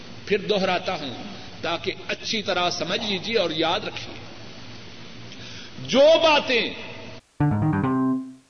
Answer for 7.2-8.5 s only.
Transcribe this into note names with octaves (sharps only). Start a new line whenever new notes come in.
D3
G#2
D#3
G2
C3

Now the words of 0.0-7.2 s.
پھر دوہراتا ہوں تاکہ اچھی طرح سمجھ لیجیے اور یاد رکھیے۔ جو باتیں